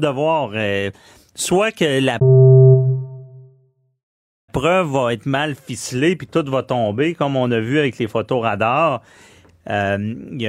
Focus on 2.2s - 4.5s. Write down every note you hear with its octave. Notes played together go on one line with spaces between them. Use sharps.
C3